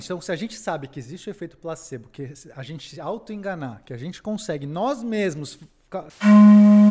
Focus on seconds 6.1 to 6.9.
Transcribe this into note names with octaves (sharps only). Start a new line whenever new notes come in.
G#3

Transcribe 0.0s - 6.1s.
Então, se a gente sabe que existe o efeito placebo, que a gente se auto-enganar, que a gente consegue nós mesmos,